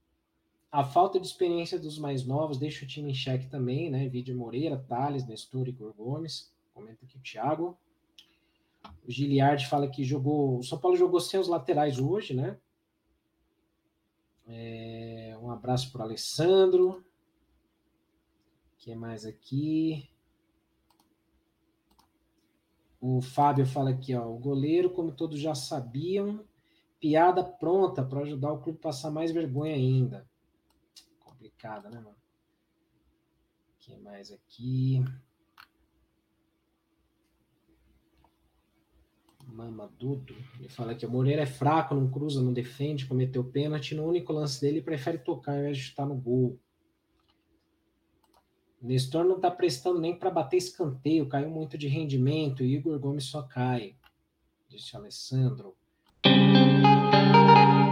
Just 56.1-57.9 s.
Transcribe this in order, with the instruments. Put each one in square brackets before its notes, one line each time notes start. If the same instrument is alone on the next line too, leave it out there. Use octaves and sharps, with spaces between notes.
[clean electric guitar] C#3 G3 C4
C4
G#4
C#3 G3 G#4
A#4
A#4
G#4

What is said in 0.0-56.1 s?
A falta de experiência dos mais novos deixa o time em xeque também, né? Vídeo Moreira, Thales, Nestor e Gomes. Comenta aqui o Thiago. O Giliard fala que jogou. O São Paulo jogou sem os laterais hoje, né? É, um abraço para o Alessandro. O que mais aqui? O Fábio fala aqui, ó, o goleiro, como todos já sabiam, piada pronta para ajudar o clube a passar mais vergonha ainda. Complicada, né, mano? O que mais aqui? Mamadudo, ele fala que o Moreira é fraco, não cruza, não defende, cometeu pênalti. No único lance dele, prefere tocar ao invés de chutar no gol. Nestor não está prestando nem para bater escanteio, caiu muito de rendimento, Igor Gomes só cai, disse Alessandro.